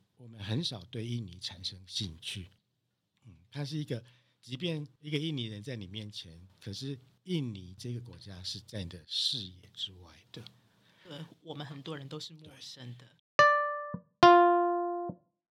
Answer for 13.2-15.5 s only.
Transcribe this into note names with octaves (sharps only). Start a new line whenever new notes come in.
D5
F4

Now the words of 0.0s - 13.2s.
我们很少对印尼产生兴趣。嗯，它是一个，即便一个印尼人在你面前，可是印尼这个国家是在你的视野之外的。对，我们很多人都是陌生的。